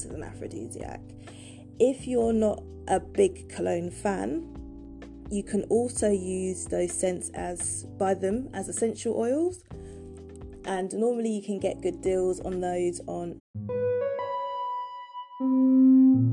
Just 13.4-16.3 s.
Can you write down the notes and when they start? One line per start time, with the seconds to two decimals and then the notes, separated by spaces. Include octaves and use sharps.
13.55 G#2
13.69 B4
14.01 C#5
14.19 B5
15.40 C4
16.14 A#2